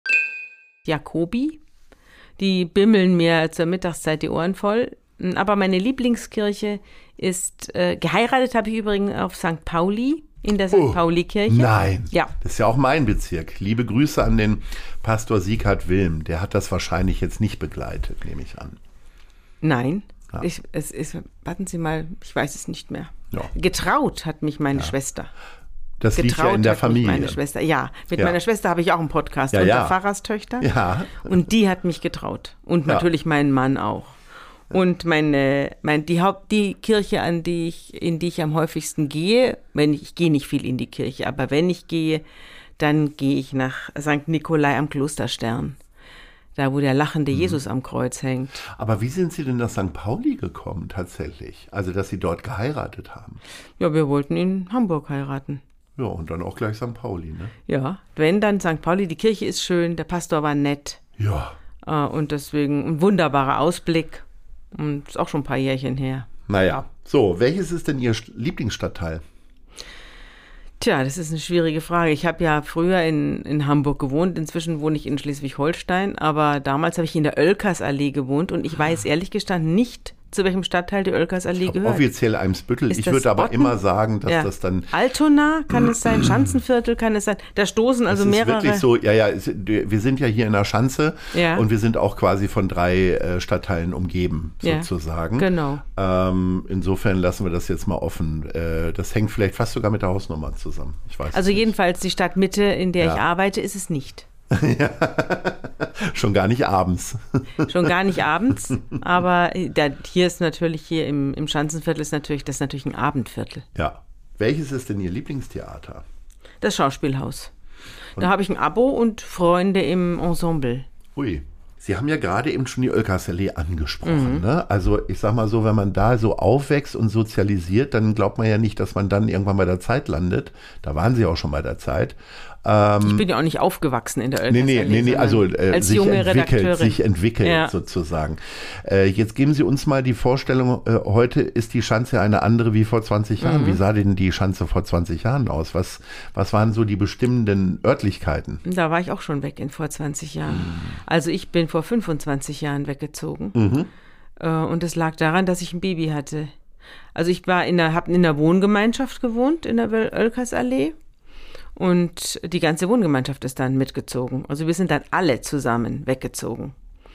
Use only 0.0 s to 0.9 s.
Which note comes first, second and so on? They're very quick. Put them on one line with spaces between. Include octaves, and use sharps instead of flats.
G6 E7 D#7